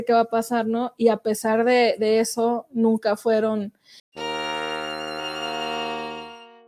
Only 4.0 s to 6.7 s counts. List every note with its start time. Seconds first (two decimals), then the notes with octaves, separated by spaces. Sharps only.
4.17 D#2 A#4 F6 F7
5.16 A#3 F#4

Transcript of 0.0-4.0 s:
que va a pasar, ¿no? Y a pesar de, de eso, nunca fueron